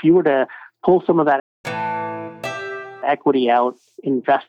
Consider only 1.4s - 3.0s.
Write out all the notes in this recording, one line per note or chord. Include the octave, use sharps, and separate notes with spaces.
A2 E3
G4 E5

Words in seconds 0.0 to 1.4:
you were to pull some of that